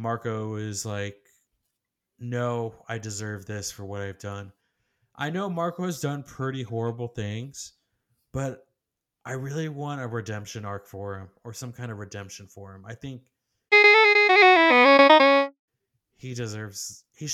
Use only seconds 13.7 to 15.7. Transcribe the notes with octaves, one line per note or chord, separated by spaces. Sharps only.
G#4
G#4
A4
G#4
G#4
F#4
G#4
F#4
E4
B3
C#4
C#4
D#4
C#4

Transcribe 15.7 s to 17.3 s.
he deserves, he's